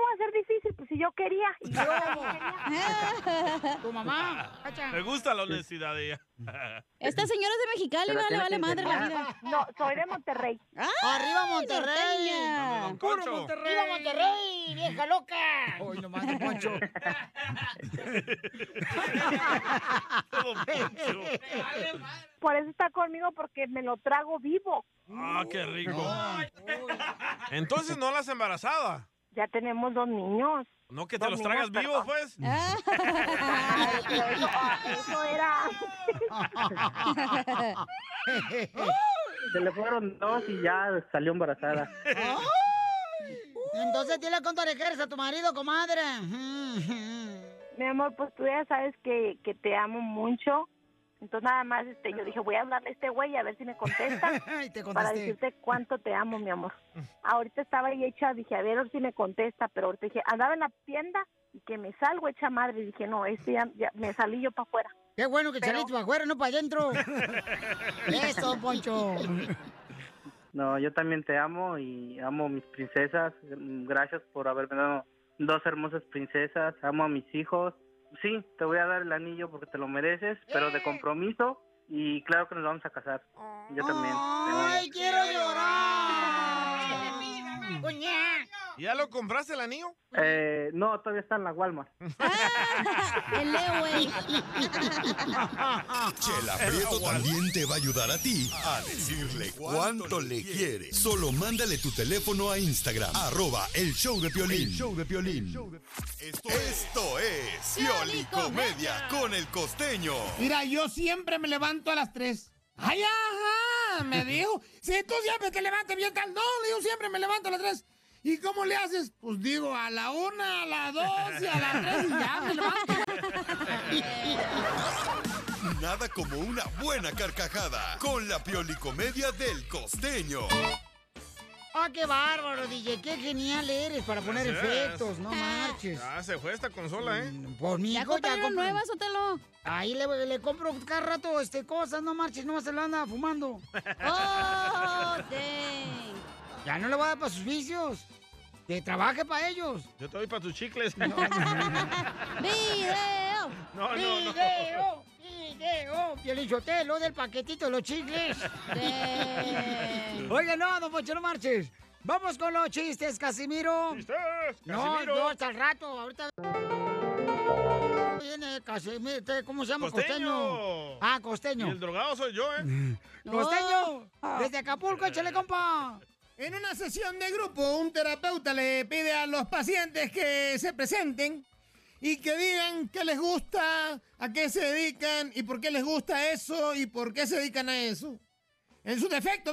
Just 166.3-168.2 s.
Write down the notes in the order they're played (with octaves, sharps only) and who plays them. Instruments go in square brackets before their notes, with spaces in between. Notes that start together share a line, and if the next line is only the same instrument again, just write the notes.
[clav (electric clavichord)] F3
[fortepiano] G4
[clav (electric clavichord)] F3 [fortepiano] A4
[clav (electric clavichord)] F3 [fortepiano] A#4
[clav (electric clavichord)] G3 [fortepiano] A4
[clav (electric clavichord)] A#3 [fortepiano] G4
[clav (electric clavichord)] C4 [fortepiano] A4
[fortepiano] A#4
[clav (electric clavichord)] F4 [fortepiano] A4
[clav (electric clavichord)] C2 [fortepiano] A#4
[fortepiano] A4
[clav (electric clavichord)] G3 [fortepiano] A#4
[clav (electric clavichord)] D4 [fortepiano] A4
[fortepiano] A4
[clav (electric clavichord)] G3 [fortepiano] G4